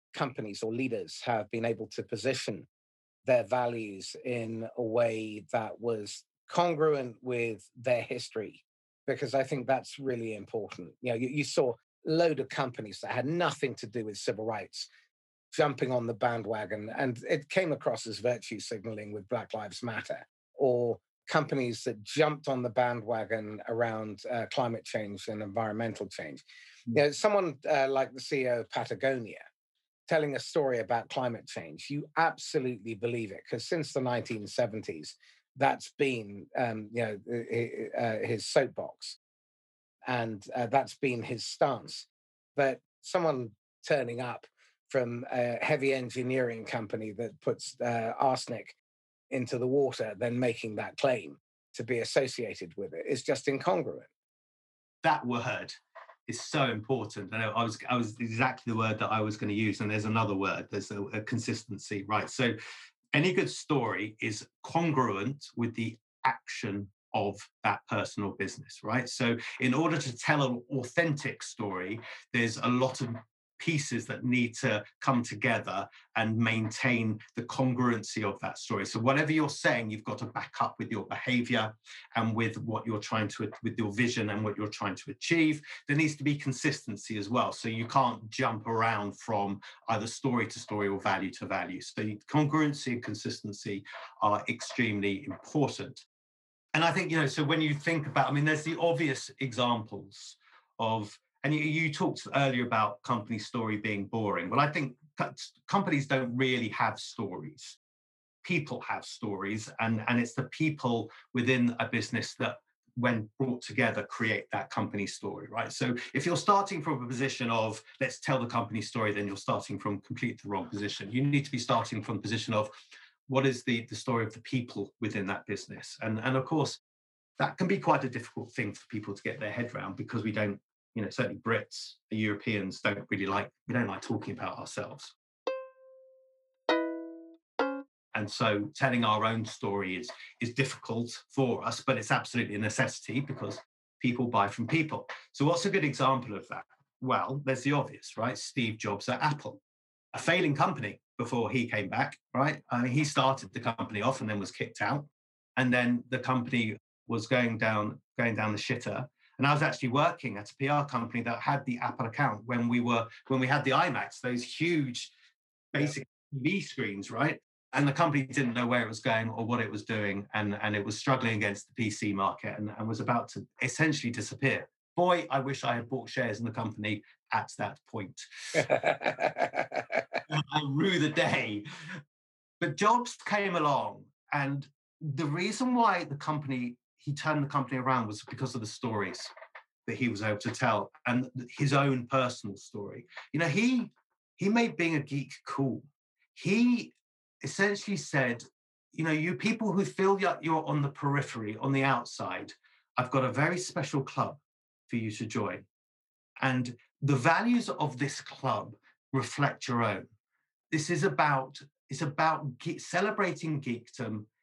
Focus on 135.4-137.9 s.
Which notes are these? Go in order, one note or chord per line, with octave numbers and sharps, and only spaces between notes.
C5
E4 B4 D#5
C#4 C5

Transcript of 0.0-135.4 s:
companies or leaders have been able to position their values in a way that was congruent with their history? Because I think that's really important. You know, you, you saw a load of companies that had nothing to do with civil rights jumping on the bandwagon. And it came across as virtue signaling with Black Lives Matter or companies that jumped on the bandwagon around uh, climate change and environmental change. Mm. You know, someone uh, like the CEO of Patagonia telling a story about climate change, you absolutely believe it because since the 1970s, that's been um, you know uh, his soapbox, and uh, that's been his stance. But someone turning up from a heavy engineering company that puts uh, arsenic into the water, then making that claim to be associated with it is just incongruent. That word is so important. And I was I was exactly the word that I was going to use. And there's another word. There's a, a consistency, right? So any good story is congruent with the action of that person or business, right? So, in order to tell an authentic story, there's a lot of pieces that need to come together and maintain the congruency of that story. So whatever you're saying, you've got to back up with your behavior and with what you're trying to with your vision and what you're trying to achieve. There needs to be consistency as well. So you can't jump around from either story to story or value to value. So congruency and consistency are extremely important. And I think, you know, so when you think about, I mean, there's the obvious examples of and you, you talked earlier about company story being boring. Well, I think companies don't really have stories. People have stories, and, and it's the people within a business that, when brought together, create that company story, right? So if you're starting from a position of let's tell the company story, then you're starting from completely the wrong position. You need to be starting from the position of what is the, the story of the people within that business? And, and of course, that can be quite a difficult thing for people to get their head around because we don't you know certainly brits europeans don't really like we don't like talking about ourselves.